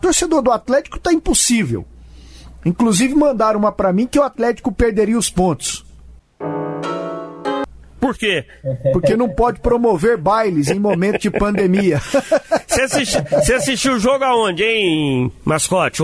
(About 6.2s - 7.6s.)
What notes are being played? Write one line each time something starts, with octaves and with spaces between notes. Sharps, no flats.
G#1 E3 D4 D#4 G#4
F3 F#3 A#4 E5
C4 C#4 G#4 C5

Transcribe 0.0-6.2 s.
O torcedor do Atlético tá impossível. Inclusive mandaram uma para mim que o Atlético perderia os pontos.